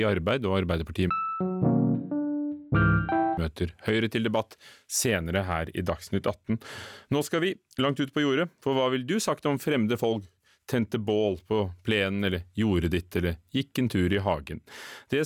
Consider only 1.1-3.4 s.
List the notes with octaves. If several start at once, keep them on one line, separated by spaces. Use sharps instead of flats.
E6
F#3
B2 D#3 F#3 A#3 C#4
D4
C#2 G#2 E3 D6 F6 G6
E4 G5